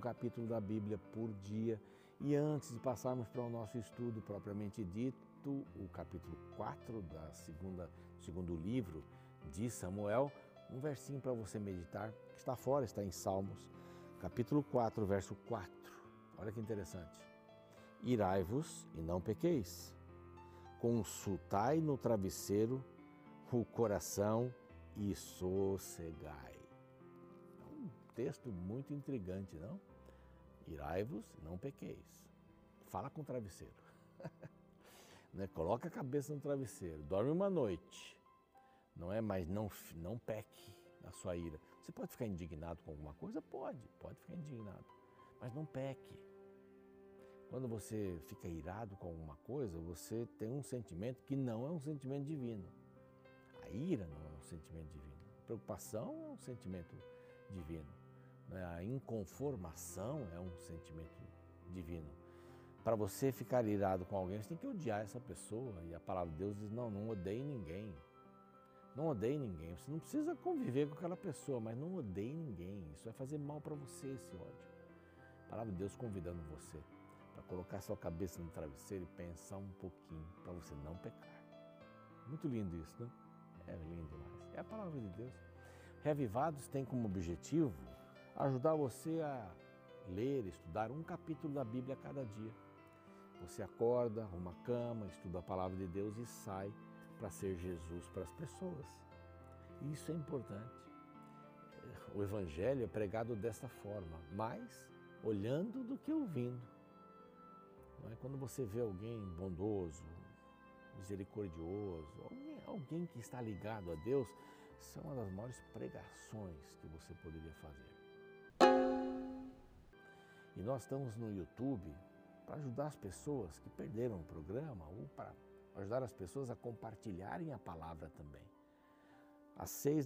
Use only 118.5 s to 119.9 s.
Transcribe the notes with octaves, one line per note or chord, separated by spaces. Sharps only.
C4 F#4 G#4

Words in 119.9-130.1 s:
E nós estamos no YouTube para ajudar as pessoas que perderam o programa ou para ajudar as pessoas a compartilharem a palavra também. Às seis